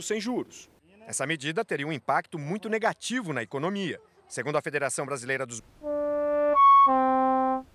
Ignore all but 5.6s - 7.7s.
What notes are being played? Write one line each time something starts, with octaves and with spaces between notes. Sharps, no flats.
D4
C#6
C4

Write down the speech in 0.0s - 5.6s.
sem juros. Essa medida teria um impacto muito negativo na economia. Segundo a Federação Brasileira dos